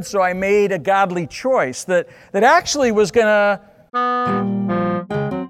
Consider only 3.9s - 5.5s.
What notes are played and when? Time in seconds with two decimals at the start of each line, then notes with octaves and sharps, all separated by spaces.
3.95 B3
4.25 A#2 G3 G5
4.68 F3
5.10 C#3 G#3 G5
5.31 F#3 C4